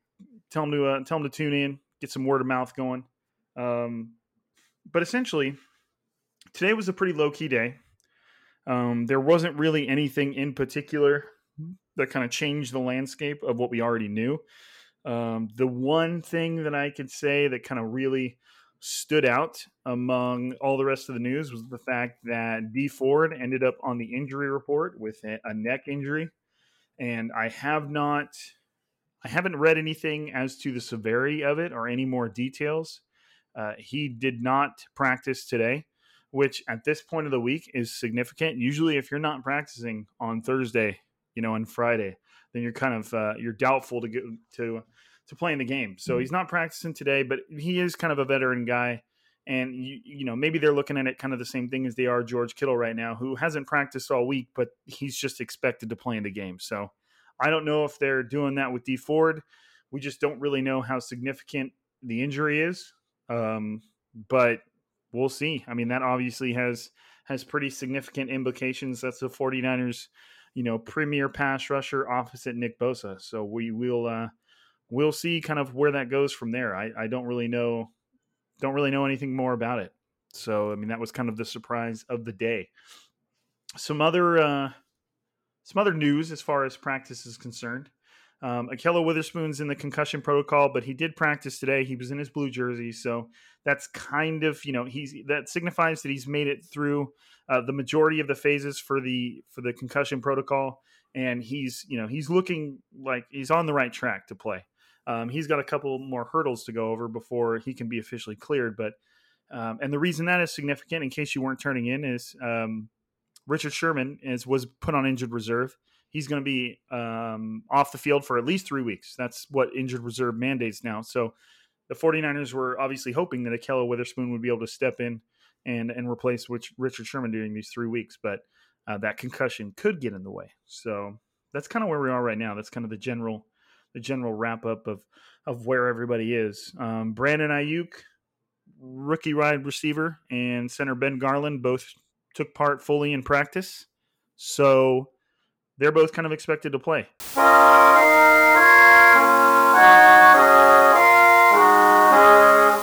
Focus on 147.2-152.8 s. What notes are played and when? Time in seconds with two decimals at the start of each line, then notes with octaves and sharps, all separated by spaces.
147.36 C#4 F4 A#4 D#5
147.94 D#4 A#4 F5
148.54 F4 A#4 C#5 F5
149.13 A#3 C#4 F4
149.73 D#4 F#4 C#5 F#5
150.32 F#3 C#4 G#4 D#5
150.92 F4 A#4 F5
151.50 G#3 D#4 F#4
152.10 G#3 C#4 G#4 D#5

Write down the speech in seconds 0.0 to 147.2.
Tell them to uh, tell them to tune in, get some word of mouth going. Um, but essentially, today was a pretty low key day. Um, there wasn't really anything in particular that kind of changed the landscape of what we already knew. Um, the one thing that I could say that kind of really stood out among all the rest of the news was the fact that Dee Ford ended up on the injury report with a, a neck injury. And I have not, I haven't read anything as to the severity of it or any more details. Uh, he did not practice today, which at this point of the week is significant. Usually, if you're not practicing on Thursday, you know, on Friday, then you're kind of uh, you're doubtful to get to to play in the game. So mm-hmm. he's not practicing today, but he is kind of a veteran guy. And you, you know, maybe they're looking at it kind of the same thing as they are George Kittle right now, who hasn't practiced all week, but he's just expected to play in the game. So I don't know if they're doing that with Dee Ford. We just don't really know how significant the injury is. Um, but we'll see. I mean, that obviously has has pretty significant implications. That's the 49ers you know, premier pass rusher opposite Nick Bosa. So we will uh, we'll see kind of where that goes from there. I, I don't really know don't really know anything more about it. So I mean that was kind of the surprise of the day. Some other uh, some other news as far as practice is concerned. Um, Ahkello Witherspoon's in the concussion protocol, but he did practice today. He was in his blue jersey, so that's kind of you know he's that signifies that he's made it through uh, the majority of the phases for the for the concussion protocol, and he's you know he's looking like he's on the right track to play. Um, he's got a couple more hurdles to go over before he can be officially cleared, but um, and the reason that is significant, in case you weren't turning in, is um, Richard Sherman is was put on injured reserve he's going to be um, off the field for at least three weeks. That's what injured reserve mandates now. So the 49ers were obviously hoping that Ahkello Witherspoon would be able to step in and and replace which Richard Sherman during these three weeks, but uh, that concussion could get in the way. So that's kind of where we are right now. That's kind of the general the general wrap up of of where everybody is. Um, Brandon Aiyuk, rookie wide receiver, and center Ben Garland both took part fully in practice. So they're both kind of expected to play.